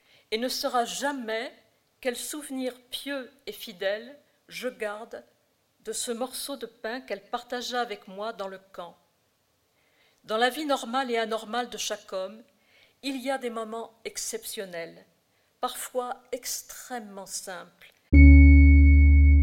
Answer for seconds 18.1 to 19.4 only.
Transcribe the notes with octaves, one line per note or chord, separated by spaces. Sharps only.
D2 C#4 C#7